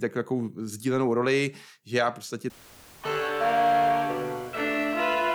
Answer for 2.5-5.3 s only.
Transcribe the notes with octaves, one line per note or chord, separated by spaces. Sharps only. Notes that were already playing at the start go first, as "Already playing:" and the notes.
D3 G4 A4 C#5
A#3
B2
A3 D4 E5
F4 B4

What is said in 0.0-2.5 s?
takovou sdílenou roli, že já prostě